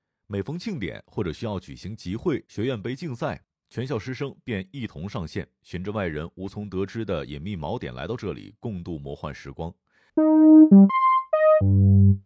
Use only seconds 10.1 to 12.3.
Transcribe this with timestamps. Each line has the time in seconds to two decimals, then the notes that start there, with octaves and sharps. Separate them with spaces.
10.17 D#4
10.71 G3
10.89 C6
11.33 D#5
11.61 G2